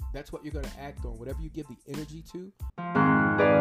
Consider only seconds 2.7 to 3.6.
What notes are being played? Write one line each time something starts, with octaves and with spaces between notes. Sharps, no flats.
F3
F2 G#2 D#3 C6 F#6
G#4 B4 D5 D#5 F5